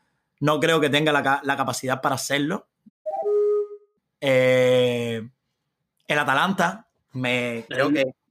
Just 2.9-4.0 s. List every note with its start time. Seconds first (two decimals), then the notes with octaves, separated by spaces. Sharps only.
3.06 D#5
3.12 G5
3.18 E5
3.24 G#4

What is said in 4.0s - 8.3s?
Eh, el Atalanta, me creo que